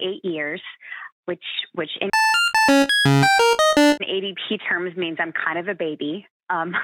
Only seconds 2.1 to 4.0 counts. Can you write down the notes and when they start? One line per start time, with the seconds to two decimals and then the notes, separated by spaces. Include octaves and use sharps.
2.13 A5
2.34 F6
2.54 A5
2.69 C#4
2.89 G#6
3.05 C#3
3.23 G5
3.39 A#4
3.59 D#5
3.77 D4